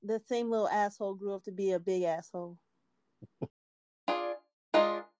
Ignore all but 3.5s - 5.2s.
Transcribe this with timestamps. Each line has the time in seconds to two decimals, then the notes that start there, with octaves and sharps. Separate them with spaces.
4.08 D4 F4 G#4 D5
4.74 G#3 D4 F4 A#4 D#5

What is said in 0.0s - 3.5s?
the same little asshole grew up to be a big asshole.